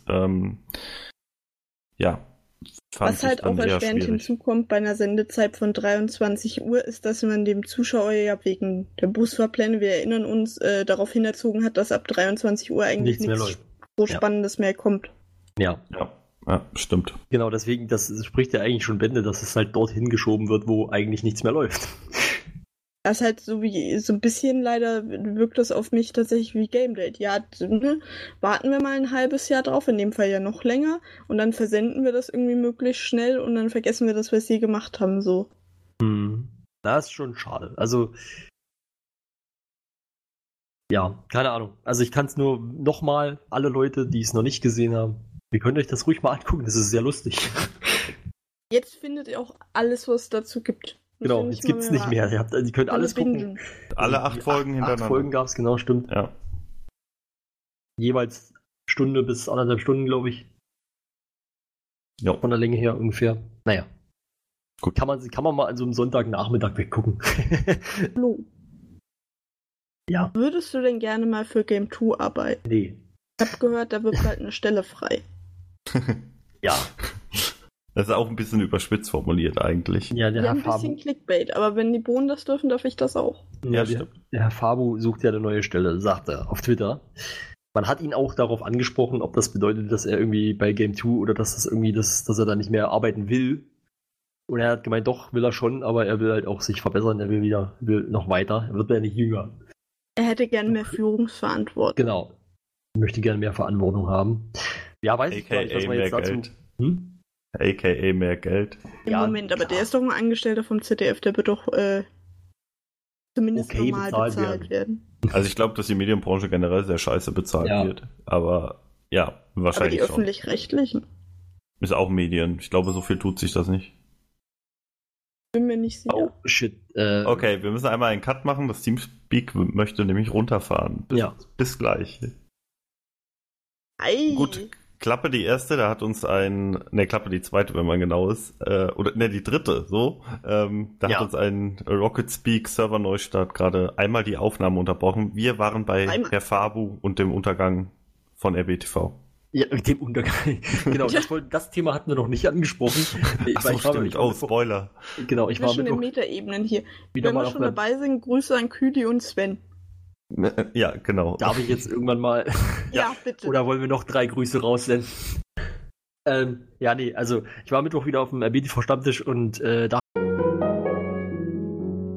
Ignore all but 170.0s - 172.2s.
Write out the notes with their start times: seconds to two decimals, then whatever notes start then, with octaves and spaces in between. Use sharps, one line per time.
170.15 F#2 A#4
170.38 E3 B4
170.61 G#3 D#5
170.85 F#2 C#5
171.09 F#2
171.32 E3
171.55 G#3
171.79 F#2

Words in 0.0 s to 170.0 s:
Ähm, ja. Fand Was ich halt dann auch erschwerend hinzukommt bei einer Sendezeit von 23 Uhr, ist, dass man dem Zuschauer ja wegen der Busfahrpläne, wir erinnern uns, äh, darauf hinerzogen hat, dass ab 23 Uhr eigentlich Nichts mehr nichts so Ja. Spannendes mehr kommt. Ja, Ja, ja, stimmt. genau, deswegen, das spricht ja eigentlich schon Bände, dass es halt dorthin geschoben wird, wo eigentlich nichts mehr läuft. Das ist halt so wie, so ein bisschen leider wirkt das auf mich tatsächlich wie Game Date. Ja, ne, warten wir mal ein halbes Jahr drauf, in dem Fall ja noch länger, und dann versenden wir das irgendwie möglichst schnell und dann vergessen wir, dass wir es je gemacht haben, so. Hm. Das ist schon schade. Also, ja, keine Ahnung. Also ich kann es nur nochmal, alle Leute, die es noch nicht gesehen haben, ihr könnt euch das ruhig mal angucken, das ist sehr lustig. Jetzt findet ihr auch alles, was es dazu gibt. Genau, jetzt mal gibt's nicht mehr. Ihr, habt, ihr könnt Alle alles gucken. bingen. Alle Also acht Folgen acht, hintereinander. Acht Folgen gab's, genau, stimmt. Ja. Jeweils Stunde bis anderthalb Stunden, glaube ich. Ja. Von der Länge her ungefähr. Naja. Gut. Kann man, kann man mal an so einem Sonntagnachmittag weggucken. Hallo. ja, Würdest du denn gerne mal für Game 2 arbeiten? nee. Ich hab gehört, da wird bald eine Stelle frei. Ja, Das ist auch ein bisschen überspitzt formuliert eigentlich. ja der Ja, Herr ein bisschen Fabu, Clickbait, aber wenn die Bohnen das dürfen, darf ich das auch. ja, Ja, der, stimmt. der Herr Fabu sucht ja eine neue Stelle, sagt er auf Twitter. Man hat ihn auch darauf angesprochen, ob das bedeutet, dass er irgendwie bei Game 2 oder dass das irgendwie, das, dass er da nicht mehr arbeiten will. Und er hat gemeint, doch, will er schon, aber er will halt auch sich verbessern, er will wieder, will noch weiter, er wird ja nicht jünger. Er hätte gern mehr Führungsverantwortung. Genau. Möchte gerne mehr Verantwortung haben. Ja, weiß ich gar nicht, was AKA man jetzt dazu. Hm? AKA mehr Geld. Im Ja, Moment, aber klar. der ist doch ein Angestellter vom ZDF, der wird doch äh, zumindest Okay normal bezahlt bezahlt, werden. Also ich glaube, dass die Medienbranche generell sehr scheiße bezahlt Ja. wird. Aber ja, Aber die wahrscheinlich öffentlich-rechtlichen, Ist auch Medien. Ich glaube, so viel tut sich das nicht. bin mir nicht sicher. Oh, shit. Äh, Okay, wir müssen einmal einen Cut machen. Das Teamspeak möchte nämlich runterfahren. Bis, Ja. bis gleich. Ei. Gut, Klappe die erste, da hat uns ein, ne, Klappe die zweite, wenn man genau ist, äh, oder ne, die dritte, so, ähm, da Ja. hat uns ein Rocket Speak Server Neustart gerade einmal die Aufnahme unterbrochen. Wir waren bei Einmal. Herr Fabu und dem Untergang von RBTV. Ja, mit dem Untergang. genau, das, das Thema hatten wir noch nicht angesprochen. Ich, Ach so, ich war- stimmt. Oh, Spoiler. Genau, ich wir war schon in Metaebenen hier. wieder Wenn mal wir schon dabei sind, Grüße an Küdi und Sven. Ja, genau. Darf ich jetzt irgendwann mal, Ja, bitte. oder wollen wir noch drei Grüße raussenden? Ähm, ja, nee, also ich war Mittwoch wieder auf dem RBTV Stammtisch und äh, da